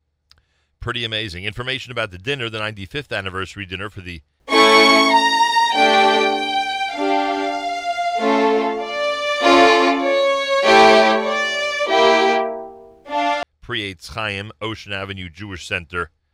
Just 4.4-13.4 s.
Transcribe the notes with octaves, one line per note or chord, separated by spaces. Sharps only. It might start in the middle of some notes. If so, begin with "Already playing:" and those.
A3 C#4 E4 C#6
A#5
A3 D4 G4 G5
G5
D4 G4 F5
A3 C#4 F4 A4
D5
C#4 F4 A4
C#5
A3 E4 G4
D5
A#3 E4 G4
D4 F5